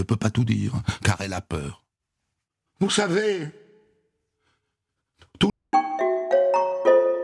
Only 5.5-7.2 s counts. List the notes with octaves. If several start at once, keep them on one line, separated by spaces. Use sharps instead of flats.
D#4 G5 C#6
F#4 E5
C#5 F5
A#5 C#6
F4 A4 C5 D#5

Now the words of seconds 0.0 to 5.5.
peut pas tout dire, car elle a peur. Vous savez, tous